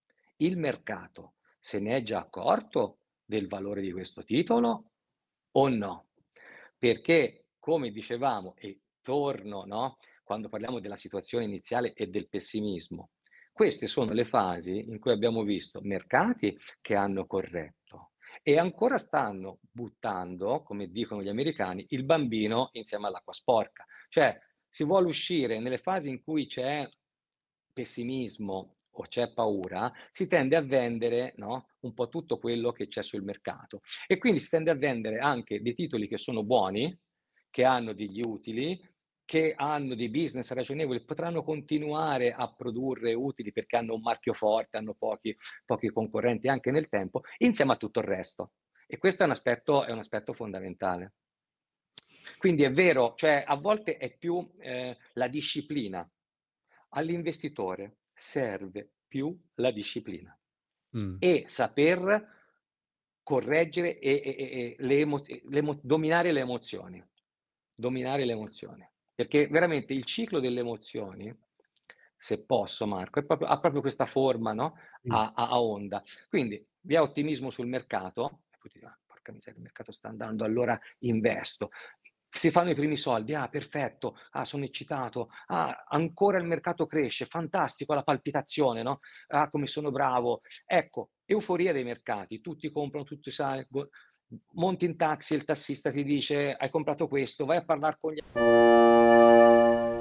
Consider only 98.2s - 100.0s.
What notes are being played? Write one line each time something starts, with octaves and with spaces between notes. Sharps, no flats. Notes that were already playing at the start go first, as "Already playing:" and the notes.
A#2 D5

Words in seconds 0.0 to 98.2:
il mercato se ne è già accorto del valore di questo titolo o no? Perché, come dicevamo, e torno, no? quando parliamo della situazione iniziale e del pessimismo, queste sono le fasi in cui abbiamo visto mercati che hanno corretto e ancora stanno buttando, come dicono gli americani, il bambino insieme all'acqua sporca. Cioè si vuole uscire nelle fasi in cui c'è pessimismo o c'è paura, si tende a vendere no, un po' tutto quello che c'è sul mercato e quindi si tende a vendere anche dei titoli che sono buoni, che hanno degli utili, che hanno dei business ragionevoli potranno continuare a produrre utili perché hanno un marchio forte, hanno pochi, pochi concorrenti anche nel tempo, insieme a tutto il resto. E questo è un aspetto, è un aspetto fondamentale. Quindi è vero, cioè a volte è più eh, la disciplina. All'investitore serve più la disciplina mm. e saper correggere e, e, e le emo- le dominare le emozioni. Dominare le emozioni. Perché veramente il ciclo delle emozioni, se posso Marco, proprio, ha proprio questa forma no? a, a, a, onda. Quindi vi è ottimismo sul mercato, e poi ti dico, ah, porca miseria, il mercato sta andando, allora investo. Si fanno i primi soldi, ah perfetto, ah sono eccitato, ah ancora il mercato cresce, fantastico la palpitazione, no? Ah come sono bravo. Ecco, euforia dei mercati, tutti comprano, tutti salgono, monti in taxi, il tassista ti dice hai comprato questo, vai a parlare con gli